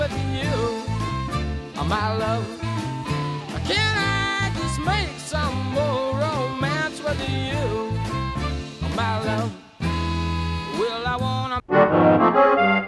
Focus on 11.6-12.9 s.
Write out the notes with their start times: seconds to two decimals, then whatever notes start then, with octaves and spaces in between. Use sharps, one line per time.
11.71 A#2 D3 D#3 G3 D4 F#4
11.87 F2 G#2 B2 D#3
12.18 F3 A3 A#3 C4
12.33 C4 C#4 G#4
12.57 G2 F5